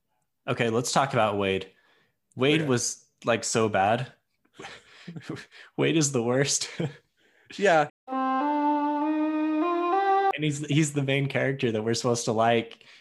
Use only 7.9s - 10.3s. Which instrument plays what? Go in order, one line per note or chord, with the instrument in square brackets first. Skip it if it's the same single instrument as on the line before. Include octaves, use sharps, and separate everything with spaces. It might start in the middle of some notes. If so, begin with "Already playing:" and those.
[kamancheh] C4
D4
D#4
F4
G4